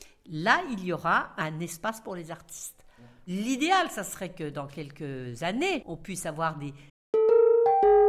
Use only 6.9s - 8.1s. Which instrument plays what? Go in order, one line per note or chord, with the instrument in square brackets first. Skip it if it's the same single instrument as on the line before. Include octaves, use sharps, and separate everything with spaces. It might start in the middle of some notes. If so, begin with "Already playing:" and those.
[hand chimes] A4
A#4
G5
G#4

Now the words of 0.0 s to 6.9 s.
là, il y aura un espace pour les artistes. L'idéal, ça serait que dans quelques années, on puisse avoir des